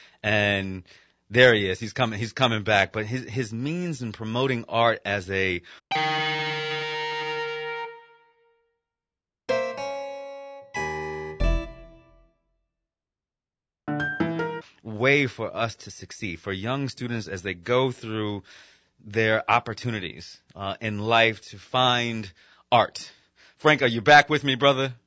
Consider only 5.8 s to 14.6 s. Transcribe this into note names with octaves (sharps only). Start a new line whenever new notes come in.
A#4 G5
A#3 C5 E5
C#4
D#2 G#5 B5
F1 E4 D5
D3
G6
E3
A#4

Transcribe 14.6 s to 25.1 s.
way for us to succeed for young students as they go through their opportunities uh, in life to find art Frank, are you back with me, brother?